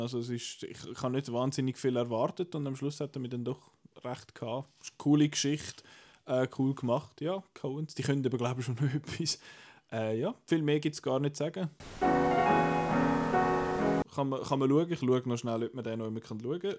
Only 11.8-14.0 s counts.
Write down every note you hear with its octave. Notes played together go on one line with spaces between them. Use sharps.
F#1 E2 C#3 E3 F#4 F#5
F#5
F5
F#4 F#5
F#1 E2 C#3 E3 G#4 G#5
E1 E2 C#3
E1 E2 C#3 F#4 F#5
C#3 E3 G#3